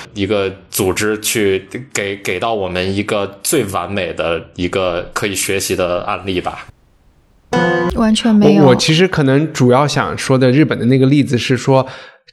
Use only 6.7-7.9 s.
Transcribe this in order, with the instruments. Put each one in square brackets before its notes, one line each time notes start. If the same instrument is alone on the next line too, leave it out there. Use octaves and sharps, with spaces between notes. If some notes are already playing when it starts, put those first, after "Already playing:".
[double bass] F3 [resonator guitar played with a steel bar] B3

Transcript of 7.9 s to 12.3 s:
完全没有。我其实可能主要想说的日本的那个例子是说，